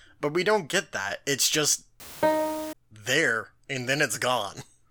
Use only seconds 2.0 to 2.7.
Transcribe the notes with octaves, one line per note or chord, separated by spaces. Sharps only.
D#4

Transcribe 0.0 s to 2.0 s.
But we don't get that. It's just